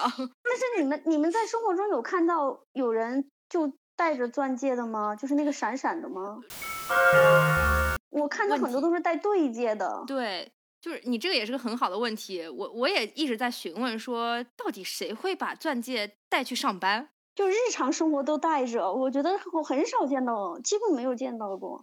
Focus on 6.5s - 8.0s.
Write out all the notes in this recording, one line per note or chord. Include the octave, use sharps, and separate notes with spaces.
E6 C#7
A#4 C5 F5 D6 F6 F#6
D#3 F#4 G#4 D#5 F6 A6 F7
D2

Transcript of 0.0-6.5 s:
但是你们你们在生活中有看到有人就戴着钻戒的吗？就是那个闪闪的吗？